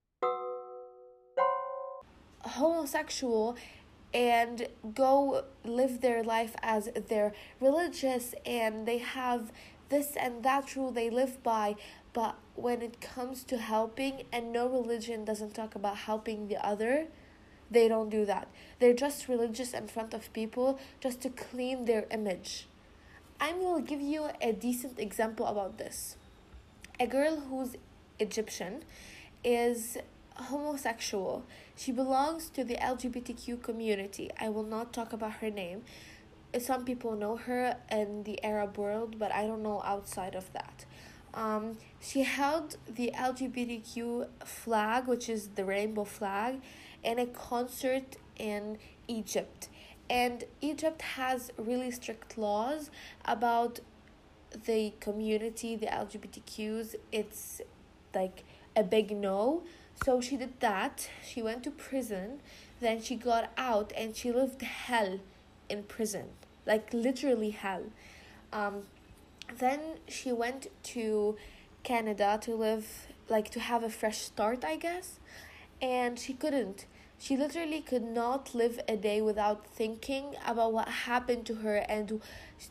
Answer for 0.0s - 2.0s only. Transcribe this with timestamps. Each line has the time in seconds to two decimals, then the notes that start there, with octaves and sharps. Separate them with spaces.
0.22 F#4 B4 F#5 D#6 E6
1.37 C5 C#5 F#5 G5 B5 C6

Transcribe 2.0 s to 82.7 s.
homosexual and go live their life as they're religious and they have this and that rule they live by but when it comes to helping and no religion doesn't talk about helping the other they don't do that. They're just religious in front of people just to clean their image. I will give you a decent example about this. A girl who's egyptian is homosexual. She belongs to the lgbtq community. I will not talk about her name. Some people know her in the Arab world, but I don't know outside of that. Um, she held the LGBTQ flag, which is the rainbow flag, in a concert in Egypt. And Egypt has really strict laws about the community, the LGBTQs. It's like a big no. So she did that. She went to prison. Then she got out and she lived hell in prison like literally hell. Um, then she went to Canada to live, like to have a fresh start, I guess, and she couldn't. She literally could not live a day without thinking about what happened to her. And